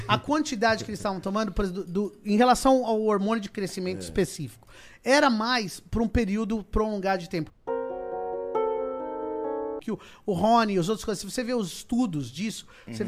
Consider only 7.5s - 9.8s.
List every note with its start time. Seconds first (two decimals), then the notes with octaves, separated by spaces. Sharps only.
7.67 C4 A#4
7.89 F#3
8.12 F#3
8.33 F#3
8.55 C4 A4
8.77 C4
9.00 D#4
9.22 D#4
9.44 C#4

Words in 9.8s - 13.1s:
Que o, o Rony e os outros se você vê os estudos disso, você Uhum.